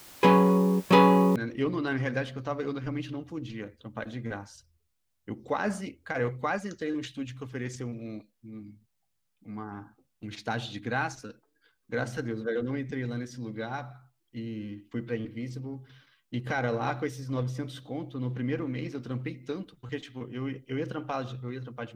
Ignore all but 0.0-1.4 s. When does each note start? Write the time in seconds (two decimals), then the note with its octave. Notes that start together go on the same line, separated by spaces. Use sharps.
0.23 F#3 C#4 G#4 B4
0.91 F#3 C#4 G#4 B4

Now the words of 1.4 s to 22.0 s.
né? Eu, na realidade, que eu tava, eu realmente não podia trampar de graça. Eu quase, cara, eu quase entrei num estúdio que ofereceu um, um, uma, um estágio de graça. Graças a Deus, velho, eu não entrei lá nesse lugar e fui para Invisible. E, cara, lá com esses 900 conto, no primeiro mês eu trampei tanto, porque, tipo, eu, eu ia trampar, de- eu ia trampar de